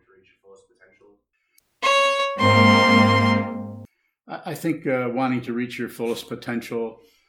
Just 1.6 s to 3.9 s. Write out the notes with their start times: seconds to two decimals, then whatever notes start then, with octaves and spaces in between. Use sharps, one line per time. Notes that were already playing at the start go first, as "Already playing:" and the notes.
1.83 C#5
2.39 G#2 A#3 C4 C6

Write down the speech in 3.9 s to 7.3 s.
I think uh, wanting to reach your fullest potential